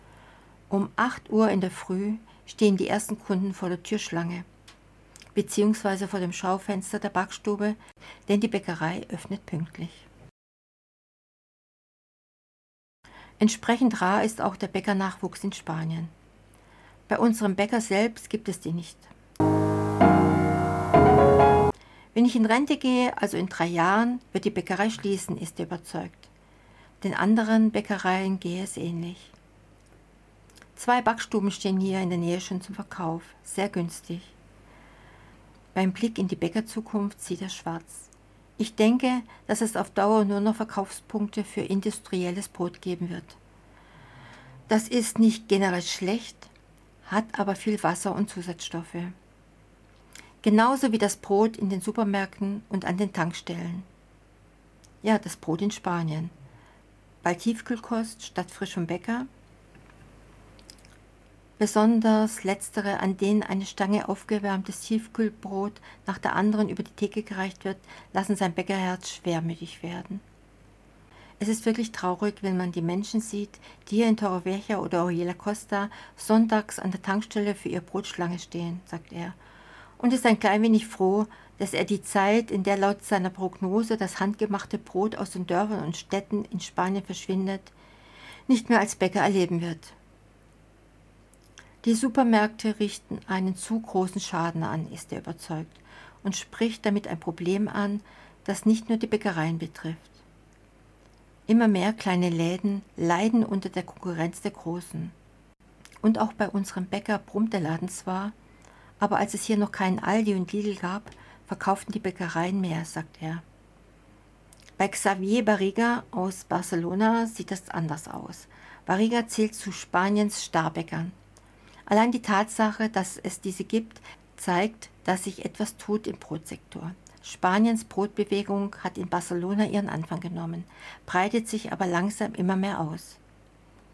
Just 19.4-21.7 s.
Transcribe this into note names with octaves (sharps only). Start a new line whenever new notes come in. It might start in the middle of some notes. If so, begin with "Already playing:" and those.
Already playing: G#1 G#2 D#3 A#5
G#1 F#2 D#3 F5 G#5
F1 D#2 C#3 F3 G#3 F5
F#5
C#5 F5
F5 G#5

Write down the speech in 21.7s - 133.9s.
Wenn ich in Rente gehe, also in drei Jahren, wird die Bäckerei schließen, ist er überzeugt. Den anderen Bäckereien gehe es ähnlich. Zwei Backstuben stehen hier in der Nähe schon zum Verkauf, sehr günstig. Beim Blick in die Bäckerzukunft sieht er schwarz. Ich denke, dass es auf Dauer nur noch Verkaufspunkte für industrielles Brot geben wird. Das ist nicht generell schlecht, hat aber viel Wasser und Zusatzstoffe. Genauso wie das Brot in den Supermärkten und an den Tankstellen. Ja, das Brot in Spanien. Bei Tiefkühlkost statt frischem Bäcker. Besonders letztere, an denen eine Stange aufgewärmtes Tiefkühlbrot nach der anderen über die Theke gereicht wird, lassen sein Bäckerherz schwermütig werden. Es ist wirklich traurig, wenn man die Menschen sieht, die hier in Torrevieja oder Oriela Costa sonntags an der Tankstelle für ihr Brotschlange stehen, sagt er. Und ist ein klein wenig froh, dass er die Zeit, in der laut seiner Prognose das handgemachte Brot aus den Dörfern und Städten in Spanien verschwindet, nicht mehr als Bäcker erleben wird. Die Supermärkte richten einen zu großen Schaden an, ist er überzeugt, und spricht damit ein Problem an, das nicht nur die Bäckereien betrifft. Immer mehr kleine Läden leiden unter der Konkurrenz der Großen. Und auch bei unserem Bäcker brummt der Laden zwar, aber als es hier noch keinen Aldi und Lidl gab, verkauften die Bäckereien mehr, sagt er. Bei Xavier Barriga aus Barcelona sieht das anders aus. Barriga zählt zu Spaniens Starbäckern. Allein die Tatsache, dass es diese gibt, zeigt, dass sich etwas tut im Brotsektor. Spaniens Brotbewegung hat in Barcelona ihren Anfang genommen, breitet sich aber langsam immer mehr aus.